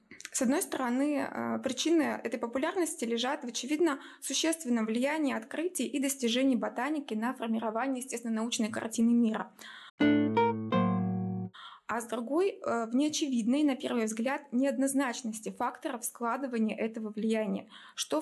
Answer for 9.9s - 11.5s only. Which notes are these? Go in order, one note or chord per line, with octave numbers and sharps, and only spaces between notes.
A2 A3 D4
A#4
A2 F#3 A#3 C5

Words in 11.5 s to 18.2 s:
а с другой э, в неочевидной, на первый взгляд, неоднозначности факторов складывания этого влияния, что